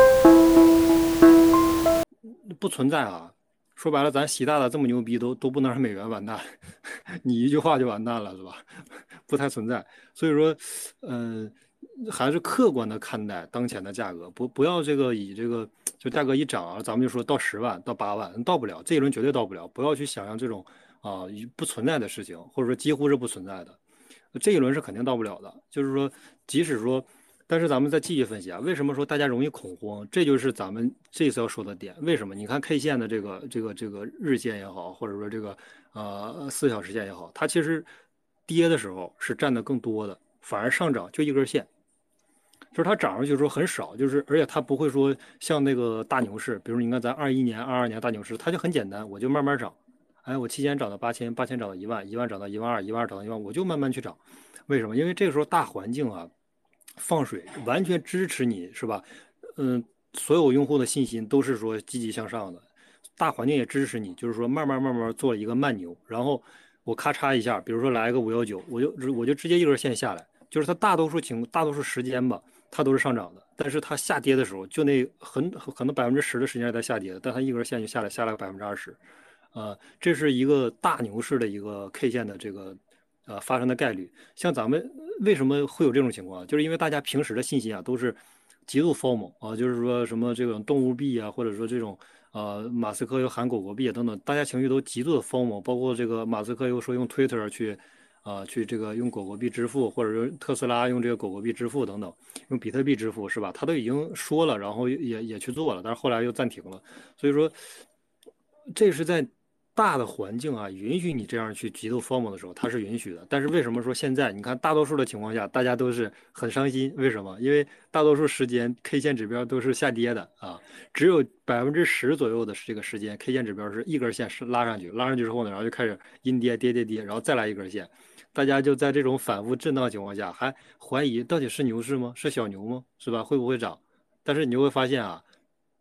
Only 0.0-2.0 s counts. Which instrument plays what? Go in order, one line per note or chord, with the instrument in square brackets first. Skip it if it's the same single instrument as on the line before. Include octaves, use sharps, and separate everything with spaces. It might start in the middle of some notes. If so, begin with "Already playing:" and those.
Already playing: [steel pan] C5
E4
E4
E4
E4
C6
E5